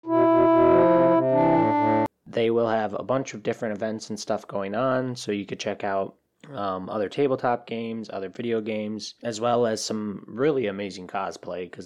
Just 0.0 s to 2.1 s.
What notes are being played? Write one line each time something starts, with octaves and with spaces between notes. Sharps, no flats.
B2 E4
B2
B2
F3
C3
C3
E3 D4
A2
A2